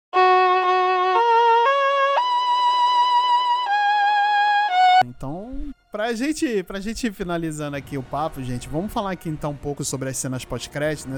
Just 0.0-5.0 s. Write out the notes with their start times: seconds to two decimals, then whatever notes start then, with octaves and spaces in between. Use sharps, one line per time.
0.14 F#4
0.66 F#4
1.15 A#4
1.66 C#5
2.17 B5
3.69 G#5
4.71 F#5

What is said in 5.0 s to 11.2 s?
Então, Pra gente, pra gente ir finalizando aqui o papo, gente, vamos falar aqui então um pouco sobre as cenas pós-crédito, né?